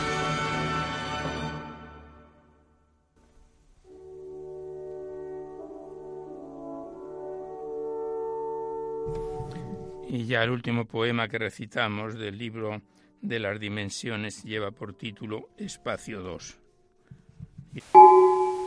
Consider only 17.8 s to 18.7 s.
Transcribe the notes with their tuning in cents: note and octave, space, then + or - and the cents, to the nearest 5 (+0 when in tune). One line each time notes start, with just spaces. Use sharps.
F#4 +5 G#5 +40